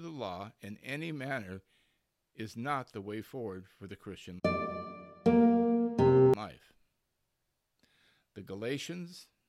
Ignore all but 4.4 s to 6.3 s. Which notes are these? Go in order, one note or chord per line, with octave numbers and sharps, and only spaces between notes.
D5
A#3
C3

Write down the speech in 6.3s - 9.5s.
life. The Galatians,